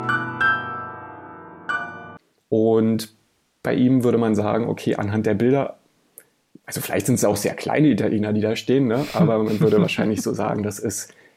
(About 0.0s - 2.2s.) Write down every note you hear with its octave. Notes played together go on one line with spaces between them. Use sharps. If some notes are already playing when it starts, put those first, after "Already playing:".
Already playing: B2 A3 E4 E6
D6 F#6
E6 G6
D6 F#6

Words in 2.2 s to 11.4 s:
und bei ihm würde man sagen, okay, anhand der Bilder, also vielleicht sind es auch sehr kleine Italiener, die da stehen, ne? aber man würde wahrscheinlich so sagen, das ist